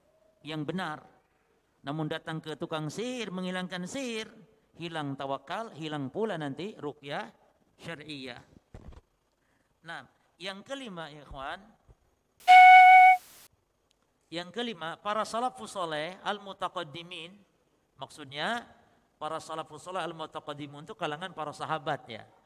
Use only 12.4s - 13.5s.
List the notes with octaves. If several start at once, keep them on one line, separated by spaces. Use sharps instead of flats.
F#5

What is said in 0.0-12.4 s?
yang benar. Namun datang ke tukang sihir menghilangkan sihir, hilang tawakal, hilang pula nanti rukyah syariah. Nah, yang kelima ya ikhwan,